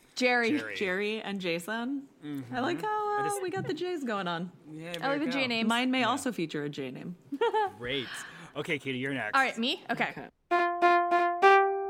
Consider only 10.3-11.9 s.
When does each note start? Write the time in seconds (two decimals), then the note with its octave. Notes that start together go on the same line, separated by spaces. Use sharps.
10.51 F4
10.82 F4
11.12 F4
11.43 G4